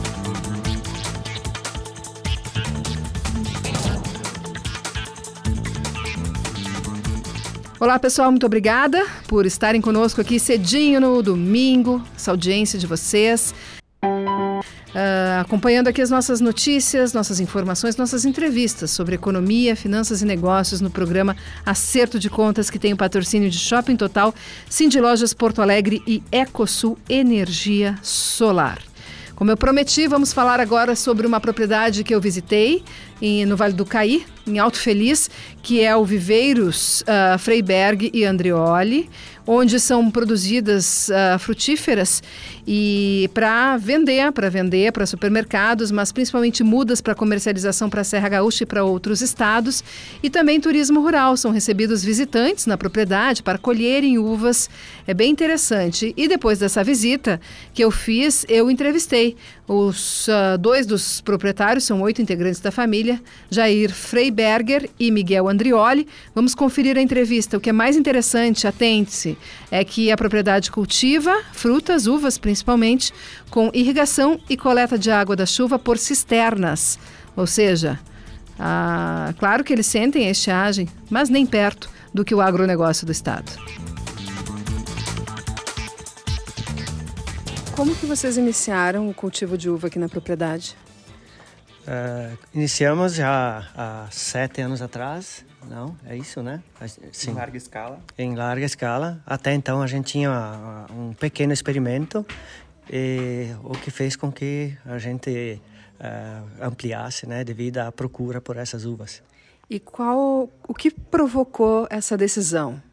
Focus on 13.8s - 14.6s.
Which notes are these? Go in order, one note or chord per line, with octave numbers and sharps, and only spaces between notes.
G3 G5
B5
G3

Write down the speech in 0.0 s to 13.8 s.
Olá, pessoal, muito obrigada por estarem conosco aqui cedinho no domingo, essa audiência de vocês.